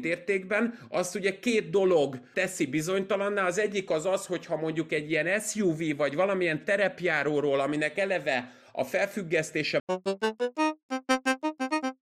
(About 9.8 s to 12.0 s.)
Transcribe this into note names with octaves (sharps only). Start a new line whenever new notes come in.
F#3
G3
A3
B3
D#4
C4
C4
C4
D#4
C4
D#4
C4